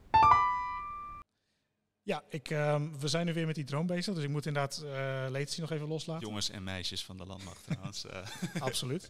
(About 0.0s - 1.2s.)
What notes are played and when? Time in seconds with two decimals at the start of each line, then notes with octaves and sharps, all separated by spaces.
0.14 A5
0.23 D6
0.31 B5